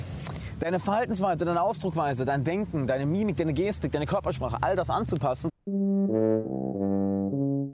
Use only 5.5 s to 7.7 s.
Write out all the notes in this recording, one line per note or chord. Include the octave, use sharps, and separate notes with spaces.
G3
A2
C2
G2
C#3